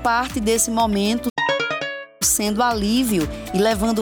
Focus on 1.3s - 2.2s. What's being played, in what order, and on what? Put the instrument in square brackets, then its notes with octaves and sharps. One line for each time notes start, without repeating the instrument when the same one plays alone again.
[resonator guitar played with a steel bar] A#5
C#5
A#4
D#5
C#5